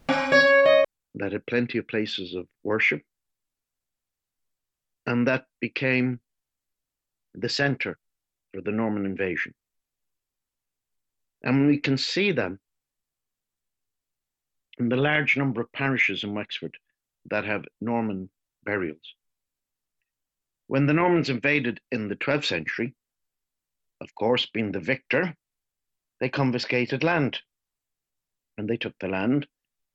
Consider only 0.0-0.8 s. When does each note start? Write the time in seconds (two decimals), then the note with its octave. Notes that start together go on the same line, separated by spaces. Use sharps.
0.09 C4
0.32 C#5
0.66 D#5